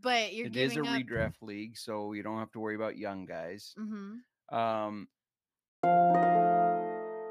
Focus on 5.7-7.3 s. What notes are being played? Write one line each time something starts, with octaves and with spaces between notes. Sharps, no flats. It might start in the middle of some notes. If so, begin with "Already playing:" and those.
F3 F5
D#4 D#5
F5
A3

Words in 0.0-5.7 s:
but you're It is a up. redraft league, so you don't have to worry about young guys. Mhm. Um,